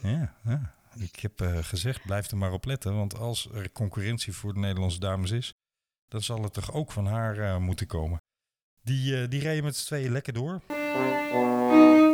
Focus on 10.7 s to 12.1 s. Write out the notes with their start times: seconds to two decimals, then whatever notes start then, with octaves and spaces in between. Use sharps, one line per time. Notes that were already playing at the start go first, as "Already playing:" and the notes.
Already playing: D4
10.95 C3
11.32 B2
11.70 D#4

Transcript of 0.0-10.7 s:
Ja, ja. ik heb eh, gezegd, blijf er maar op letten. Want als er concurrentie voor de Nederlandse dames is, dan zal het toch ook van haar eh, moeten komen. Die, eh, die reden met z'n tweeën lekker door.